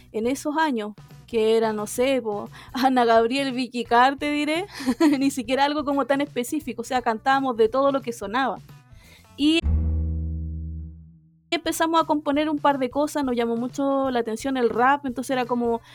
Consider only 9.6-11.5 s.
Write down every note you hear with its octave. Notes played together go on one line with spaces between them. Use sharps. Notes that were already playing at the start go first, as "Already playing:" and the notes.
D#2 E3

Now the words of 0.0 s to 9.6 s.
en esos años, que era, no sé, Ana Gabriel, Vicky Carr, diré, ni siquiera algo como tan específico, o sea, cantábamos de todo lo que sonaba. Y